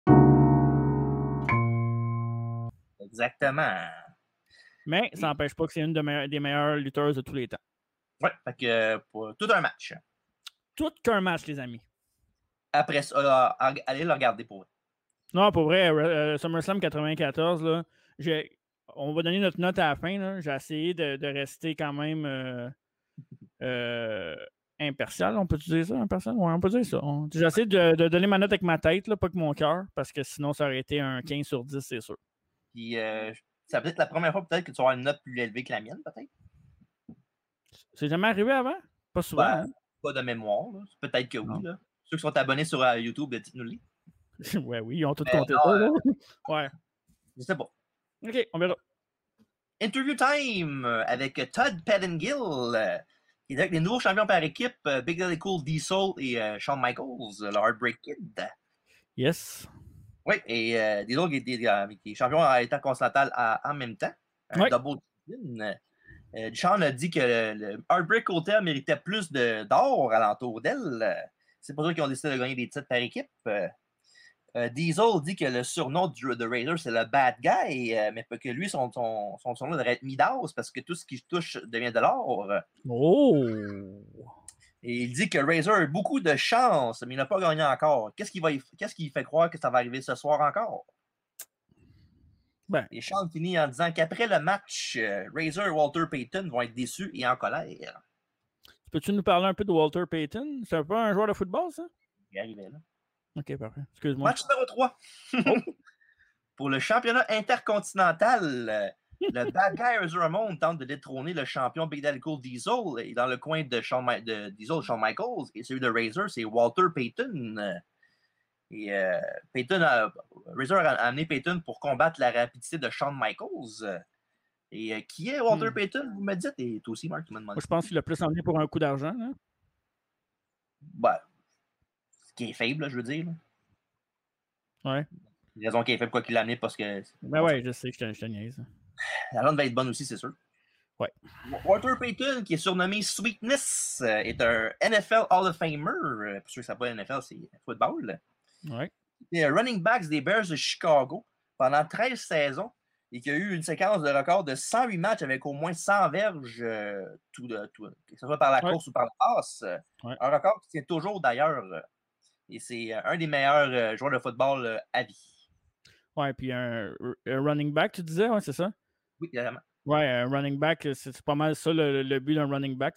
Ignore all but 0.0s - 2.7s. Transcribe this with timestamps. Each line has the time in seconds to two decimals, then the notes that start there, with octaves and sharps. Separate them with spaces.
0.07 C#2 D3 A#3 D#4 F#4
1.49 A#2 C6 C#7